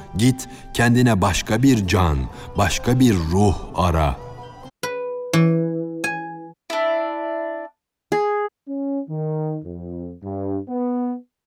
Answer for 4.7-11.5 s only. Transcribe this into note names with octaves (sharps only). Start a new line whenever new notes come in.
B4
E3
G#5
D4 E4
G#4
C#4
D#3
F2
G2
B3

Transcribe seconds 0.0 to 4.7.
git kendine başka bir can, başka bir ruh ara.